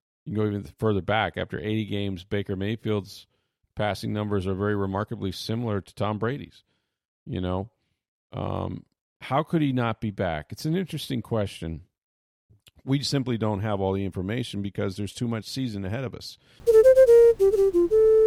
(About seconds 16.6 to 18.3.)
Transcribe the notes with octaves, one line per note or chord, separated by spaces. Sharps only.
A#4
A4
C5
C5
A#4
G4
A4
G4
F4
A4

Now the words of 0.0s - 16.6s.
you can go even further back. After 80 games, Baker Mayfield's passing numbers are very remarkably similar to Tom Brady's. You know, um, how could he not be back? It's an interesting question. We simply don't have all the information because there's too much season ahead of us.